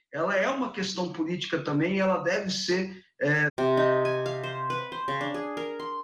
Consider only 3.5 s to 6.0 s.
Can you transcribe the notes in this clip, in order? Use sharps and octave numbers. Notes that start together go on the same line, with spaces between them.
C3
D#4
G#5
F5
C5
B4
C5
C#3
D4
G#4
A#4
C6